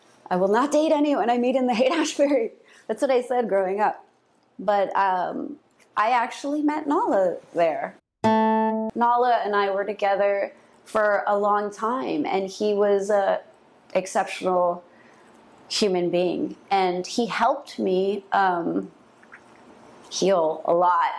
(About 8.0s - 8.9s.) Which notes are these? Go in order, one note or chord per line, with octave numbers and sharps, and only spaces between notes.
A3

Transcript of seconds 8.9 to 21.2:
Nala and I were together for a long time, and he was a exceptional human being. And he helped me um, heal a lot.